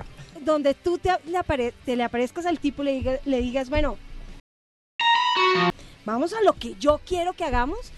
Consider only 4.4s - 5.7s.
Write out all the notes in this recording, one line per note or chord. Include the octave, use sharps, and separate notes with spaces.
A#5
B5
F#4
F3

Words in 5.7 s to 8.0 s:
vamos a lo que yo quiero que hagamos,